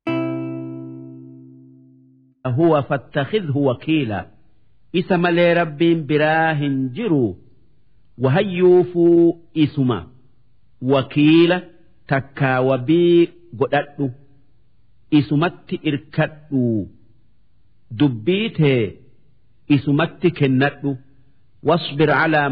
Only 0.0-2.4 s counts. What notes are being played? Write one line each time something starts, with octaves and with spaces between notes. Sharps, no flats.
C3 E4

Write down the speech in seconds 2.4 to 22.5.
هو فاتخذه وكيلا إسم لي رب براه جرو وهيوفوا إسما وكيلا takkaawabii godhadhu isumatti irkadhu dubbii tee isumatti kennadhu. Wasbir calaa